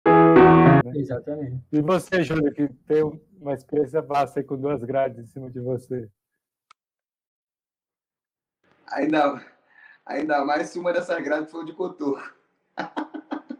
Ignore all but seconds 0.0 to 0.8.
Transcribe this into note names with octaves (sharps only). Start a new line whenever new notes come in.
E3 G#4
E2 F#4
C#3